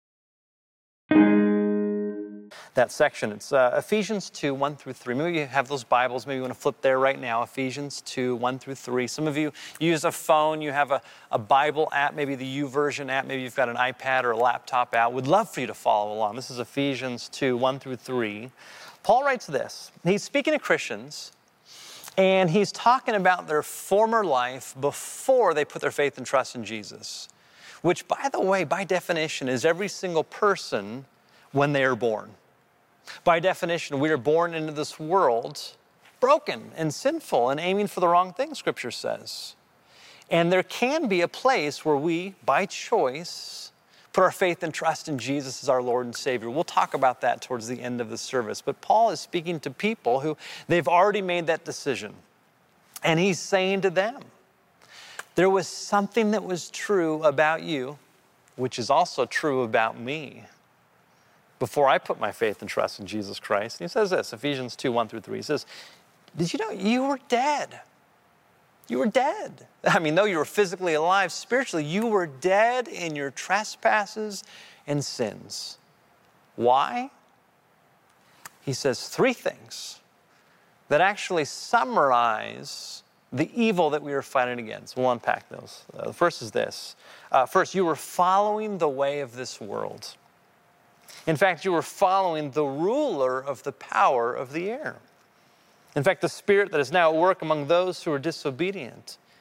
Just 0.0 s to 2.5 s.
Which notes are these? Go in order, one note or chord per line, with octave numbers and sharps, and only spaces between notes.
G#3 D#4